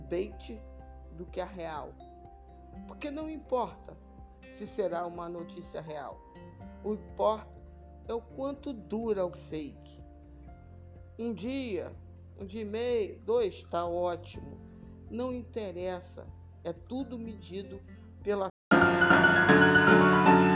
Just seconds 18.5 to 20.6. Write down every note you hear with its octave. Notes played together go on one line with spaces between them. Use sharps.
G#1 F#2 F3 F6
F6
F#6
G#1 F#2 F3 F6
F#6
G#6
F#2 D3 F#3 G#6
F#6
F#6
F#2 D3 F#3 F6
C#6
B5
F#2 D3 F#3 A5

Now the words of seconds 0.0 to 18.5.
bait do que a real. Porque não importa se será uma notícia real. O importa é o quanto dura o fake. Um dia, um dia e meio, dois, está ótimo. Não interessa. É tudo medido pela